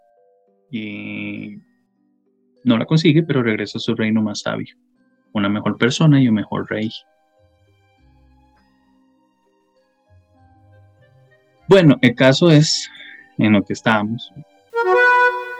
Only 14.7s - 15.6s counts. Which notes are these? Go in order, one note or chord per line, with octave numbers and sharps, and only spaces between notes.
A#4
F#4
B4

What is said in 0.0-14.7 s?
y no la consigue, pero regresa a su reino más sabio, una mejor persona y un mejor rey. Bueno, el caso es, en lo que estábamos,